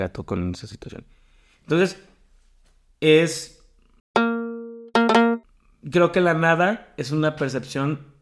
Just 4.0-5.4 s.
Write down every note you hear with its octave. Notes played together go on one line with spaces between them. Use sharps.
A#3
A#3
A3
A#3